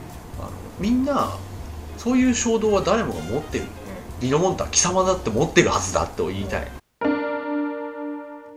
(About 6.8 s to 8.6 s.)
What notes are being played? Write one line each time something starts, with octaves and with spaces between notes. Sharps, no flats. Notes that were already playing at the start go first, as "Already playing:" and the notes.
D4 A#4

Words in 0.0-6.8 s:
あのみんなそういう衝動は誰もが持ってる。うリノモンタ貴様だって持ってるはずだって言いたい、ん